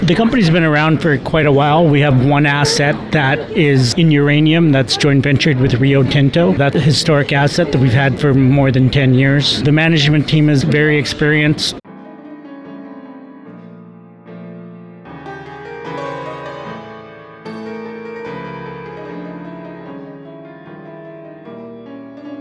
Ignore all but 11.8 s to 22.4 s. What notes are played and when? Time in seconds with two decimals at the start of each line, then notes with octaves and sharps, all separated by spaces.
11.85 G2 E3 A3 C4
12.05 D#4
12.18 D4
12.25 D#4
12.45 C#4
12.65 G2 E3 A3 C#4
12.85 C4
13.05 C4
13.45 A#2 F3 A3
14.26 A#2 F3 A3
15.05 D#2 C#3 E3
15.26 G4
15.46 G#4
15.65 A#4
15.85 D#2 C#3 E3 B4
15.97 C#5
16.06 C5
16.26 D#5
16.46 D5
16.65 A2 E3 A3
17.45 A2 E3 A3 A4
17.66 A#4
17.86 A4
18.05 A#4
18.16 A#4
18.25 C#2 C#3 F3 A3 B4
18.45 A#4
18.66 A4
18.86 G#4
18.97 D#4
19.05 C#2 C#3 F3 A3 D4
19.25 D#4
19.45 E4
19.65 D#4
19.80 C4
19.85 G2 D#3 G#3 C#4
20.05 D#4
20.25 E4
20.45 F4
20.66 G2 D#3 G#3 F4
20.85 E4
21.05 E4
21.25 D#4
21.45 A#2 G3 A#3 E4
21.86 C#4
22.17 D4
22.25 A#2 C#4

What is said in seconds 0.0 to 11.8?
The company's been around for quite a while. We have one asset that is in uranium that's joint ventured with Rio Tinto. That historic asset that we've had for more than 10 years. The management team is very experienced.